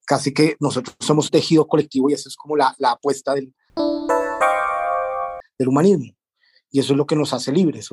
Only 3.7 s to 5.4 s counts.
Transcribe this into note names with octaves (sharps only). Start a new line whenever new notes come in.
D4 E4
B4 C#5 E5 A5
C5 D#5 F5 G5 C#6 D6